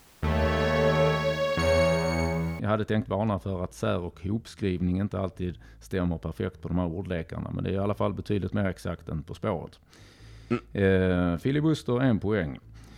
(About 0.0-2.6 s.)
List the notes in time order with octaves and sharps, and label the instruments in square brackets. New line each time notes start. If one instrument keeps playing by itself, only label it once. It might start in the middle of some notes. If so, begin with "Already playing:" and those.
[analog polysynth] D#2 A3 [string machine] C#5
[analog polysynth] E2 C#7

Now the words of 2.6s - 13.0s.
Jag hade tänkt varna för att sär och hopskrivning inte alltid stämmer perfekt på de här ordlekarna. Men det är i alla fall betydligt mer exakt än På spåret. Mm. Eh, filibuster, en poäng.